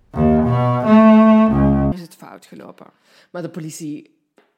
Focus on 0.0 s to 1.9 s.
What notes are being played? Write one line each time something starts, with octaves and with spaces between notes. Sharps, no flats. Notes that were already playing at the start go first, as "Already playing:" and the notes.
D#2
B2
A3
C#2